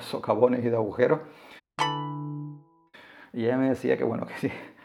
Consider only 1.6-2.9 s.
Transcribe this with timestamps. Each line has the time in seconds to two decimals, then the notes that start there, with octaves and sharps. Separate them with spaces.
1.79 D3 E3 A4 B5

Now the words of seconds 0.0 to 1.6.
socavones y de agujeros.